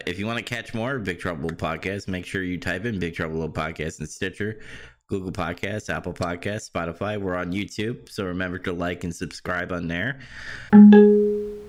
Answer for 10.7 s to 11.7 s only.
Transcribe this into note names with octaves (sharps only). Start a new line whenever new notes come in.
G#3
G#4